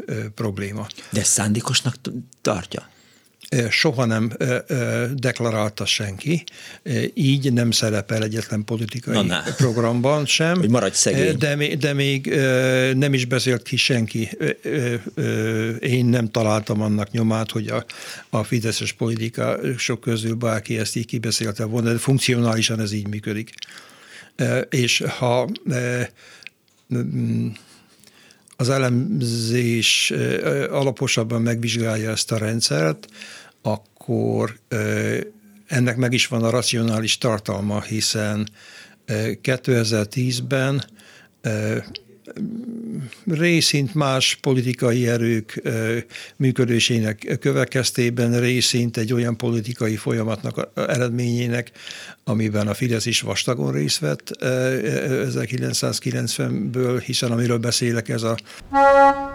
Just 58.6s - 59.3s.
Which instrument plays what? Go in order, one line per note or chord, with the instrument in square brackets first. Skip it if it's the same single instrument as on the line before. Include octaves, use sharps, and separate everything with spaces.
[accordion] C#4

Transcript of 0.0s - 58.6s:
probléma. De szándékosnak tartja? Soha nem deklarálta senki, így nem szerepel egyetlen politikai Na, programban sem. Hogy maradj szegény. De, de még nem is beszélt ki senki. Én nem találtam annak nyomát, hogy a, a fideszes politika sok közül bárki ezt így kibeszélte volna, de funkcionálisan ez így működik. És ha az elemzés alaposabban megvizsgálja ezt a rendszert, akkor ennek meg is van a racionális tartalma, hiszen 2010-ben részint más politikai erők működésének következtében, részint egy olyan politikai folyamatnak eredményének, amiben a Fidesz is vastagon részt vett 1990-ből, hiszen amiről beszélek, ez a